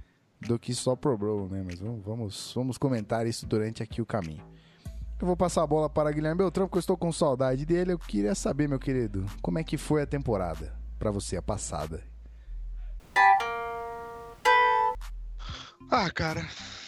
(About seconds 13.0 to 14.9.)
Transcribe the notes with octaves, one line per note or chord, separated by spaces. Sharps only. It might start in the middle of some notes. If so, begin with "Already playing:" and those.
G4 G#5 A5 B5
A#3
A4 B4 G6